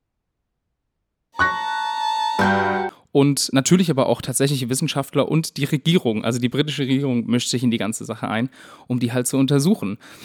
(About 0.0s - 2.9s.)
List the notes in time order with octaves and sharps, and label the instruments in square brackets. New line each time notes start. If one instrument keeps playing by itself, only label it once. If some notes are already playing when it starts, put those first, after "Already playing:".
[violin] A5 A#5 [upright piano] C#6 F#6 A#6
[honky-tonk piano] G2 G6 [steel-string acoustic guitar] F#4 G4 F#5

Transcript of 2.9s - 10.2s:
und natürlich aber auch tatsächliche Wissenschaftler und die Regierung, also die britische Regierung mischt sich in die ganze Sache ein, um die halt zu untersuchen.